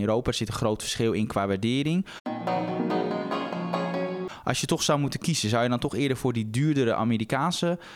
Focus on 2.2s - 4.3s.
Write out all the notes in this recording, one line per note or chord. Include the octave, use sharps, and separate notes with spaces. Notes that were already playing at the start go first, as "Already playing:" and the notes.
A#2 D#3
F3
F#3 B3 D#4
D#3
D#3 F#3
A#3
F#3 G#3 B3 D#4
C#3 G#3
C#4 F4 G#4 C#5
F3 G#3
C#4 F4 G#4 C#5
F#3 C#4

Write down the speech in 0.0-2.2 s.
Europa. Er zit een groot verschil in qua waardering.